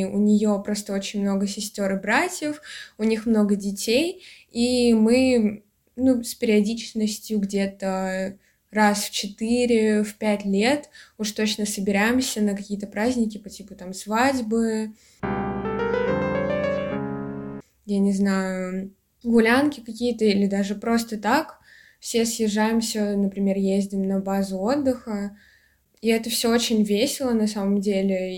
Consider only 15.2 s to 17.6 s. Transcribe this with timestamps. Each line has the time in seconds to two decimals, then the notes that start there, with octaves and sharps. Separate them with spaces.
15.23 C#2 B2 G3 G4
15.65 A4
15.79 A#4
15.94 B4
16.07 F2 D3 G3 C5
16.22 C5
16.35 C#5
16.50 D5
16.64 C#5
16.78 C#5
16.91 C#3 G#3